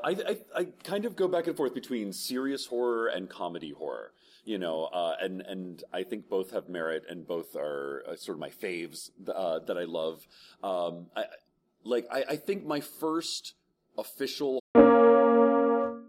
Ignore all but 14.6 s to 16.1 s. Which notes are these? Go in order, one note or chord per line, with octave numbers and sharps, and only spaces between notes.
A#3 C#4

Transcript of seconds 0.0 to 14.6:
I, I, I kind of go back and forth between serious horror and comedy horror, you know, uh, and and I think both have merit and both are uh, sort of my faves uh, that I love. Um, I, like I, I think my first official